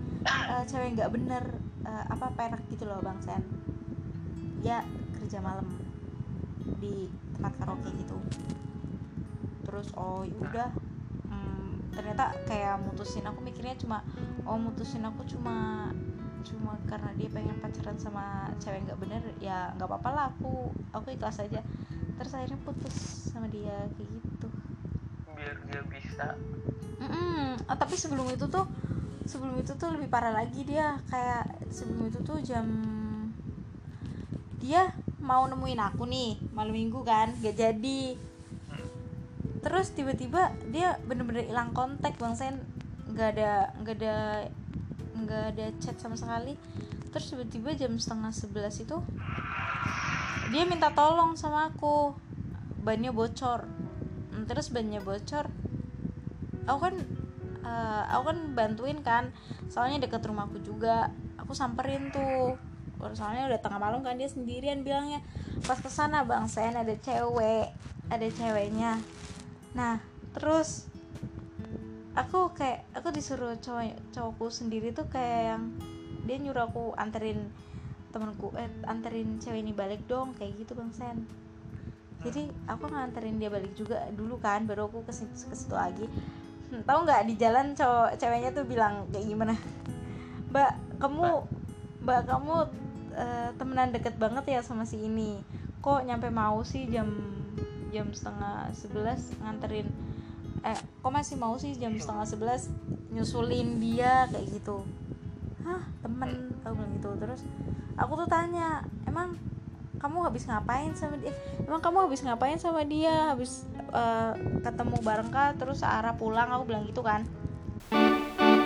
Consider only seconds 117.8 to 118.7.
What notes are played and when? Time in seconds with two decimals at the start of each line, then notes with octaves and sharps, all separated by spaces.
117.92 A3 D4 F#4
118.39 A3 D4 F#4